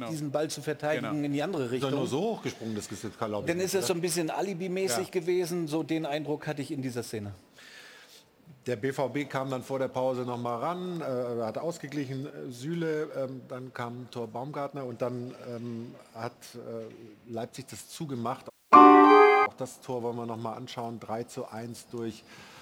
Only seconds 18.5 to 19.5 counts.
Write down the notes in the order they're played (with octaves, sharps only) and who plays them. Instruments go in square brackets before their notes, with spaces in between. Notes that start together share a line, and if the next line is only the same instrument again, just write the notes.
[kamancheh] D4 F#4 [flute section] G4 [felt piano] C6 D6
[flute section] G#4 [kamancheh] G5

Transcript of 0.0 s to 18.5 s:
Genau. diesen Ball zu verteidigen Genau. in die andere Ist er Richtung. nur so hochgesprungen, das ist jetzt glaube ich Dann ist es so ein bisschen alibimäßig Ja. gewesen. So den Eindruck hatte ich in dieser Szene. Der BVB kam dann vor der Pause noch mal ran, äh, hat ausgeglichen äh, Süle, ähm, dann kam Tor Baumgartner und dann ähm, hat äh, Leipzig das zugemacht.